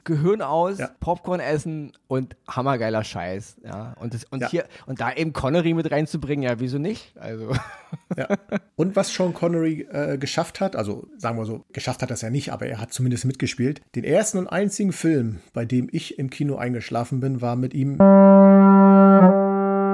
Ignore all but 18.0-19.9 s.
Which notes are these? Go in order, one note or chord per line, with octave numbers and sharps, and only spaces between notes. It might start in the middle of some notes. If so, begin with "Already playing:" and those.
Already playing: G3
F#3
G3